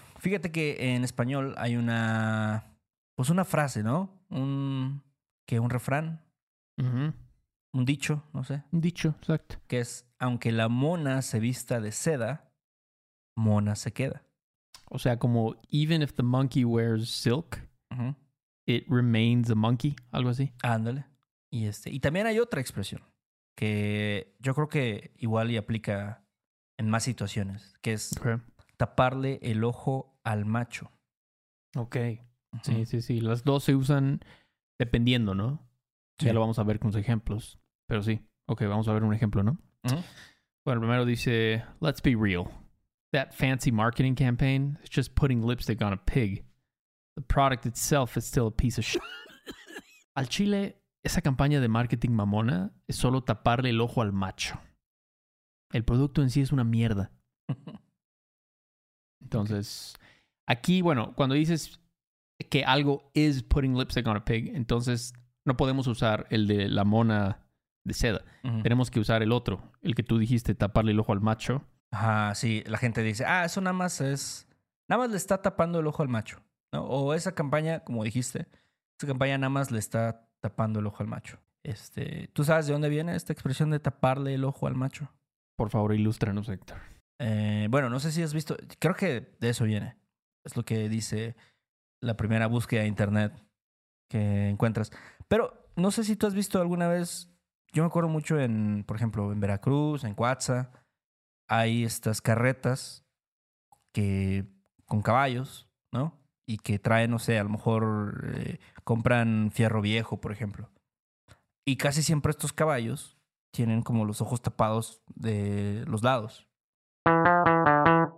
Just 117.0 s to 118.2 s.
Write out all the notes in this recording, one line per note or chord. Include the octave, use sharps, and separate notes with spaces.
E3
F3
E3
D3
E3